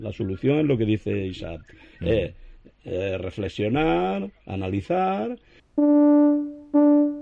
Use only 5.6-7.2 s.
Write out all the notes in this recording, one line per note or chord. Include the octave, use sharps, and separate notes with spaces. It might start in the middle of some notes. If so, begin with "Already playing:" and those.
D4
D4